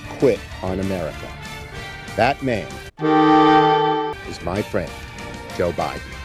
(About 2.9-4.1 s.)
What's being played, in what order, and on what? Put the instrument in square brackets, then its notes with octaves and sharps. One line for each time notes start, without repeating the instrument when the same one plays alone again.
[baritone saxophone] D#3 [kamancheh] G4 A4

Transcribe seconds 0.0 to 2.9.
quit on America. That man